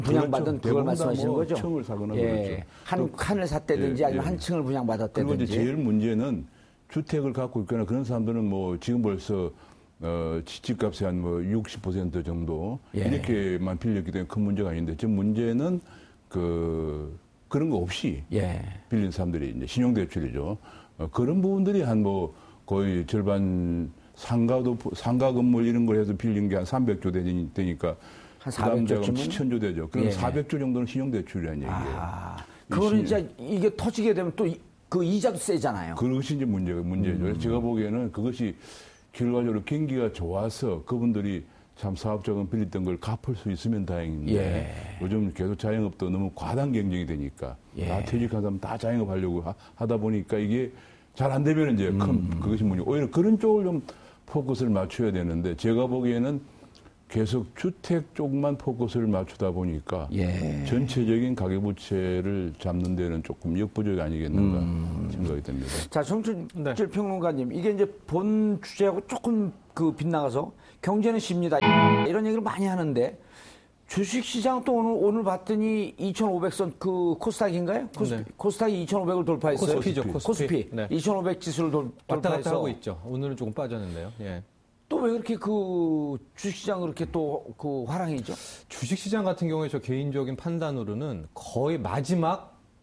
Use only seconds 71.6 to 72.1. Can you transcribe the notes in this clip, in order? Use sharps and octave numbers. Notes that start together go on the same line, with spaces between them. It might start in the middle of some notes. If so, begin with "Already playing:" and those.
A2 E3 G#3 G#4 B4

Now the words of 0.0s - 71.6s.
분양받은 그렇죠. 그걸 말씀하시는 뭐 거죠? 층을 사거나 예. 그렇죠. 한 그- 칸을 샀다든지 예, 아니면 예. 한 층을 그리고 분양받았다든지. 이제 제일 문제는 주택을 갖고 있거나 그런 사람들은 뭐 지금 벌써 어, 집값의 한 뭐 60% 정도 예. 이렇게만 빌렸기 때문에 큰 문제가 아닌데 지금 문제는 그 그런 거 없이 예. 빌린 사람들이 이제 신용대출이죠. 어, 그런 부분들이 한 뭐 거의 절반 상가도 상가 건물 이런 걸 해서 빌린 게 한 300조 되니, 되니까 한 부담 400조 자금 쯤은? 7천조 되죠. 그럼 예. 400조 정도는 신용대출이라는 얘기예요. 아, 그거는 이 진짜 이게 터지게 되면 또 그 이자도 세잖아요. 그것이 이제 문제가 문제죠. 음. 제가 보기에는 그것이 결과적으로 경기가 좋아서 그분들이 참 사업자금 빌렸던 걸 갚을 수 있으면 다행인데 예. 요즘 계속 자영업도 너무 과당 경쟁이 되니까 예. 다 퇴직한 사람 다 자영업 하려고 하, 다 보니까 이게 잘 안 되면 이제 큰 음. 그것이 문제. 오히려 그런 쪽을 좀 포커스를 맞춰야 되는데 제가 보기에는 계속 주택 쪽만 포커스를 맞추다 보니까 예. 전체적인 가계부채를 잡는 데는 조금 역부족이 아니겠는가 음. 생각이 듭니다. 자, 정춘 네. 평론가님, 이게 이제 본 주제하고 조금 그 빗나가서 경제는 쉽니다.